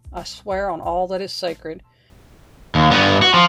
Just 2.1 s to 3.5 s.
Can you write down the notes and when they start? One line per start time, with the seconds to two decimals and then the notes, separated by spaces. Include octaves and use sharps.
2.75 D#2
2.91 G2 B3
3.22 F#4
3.34 F3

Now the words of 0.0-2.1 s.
I swear on all that is sacred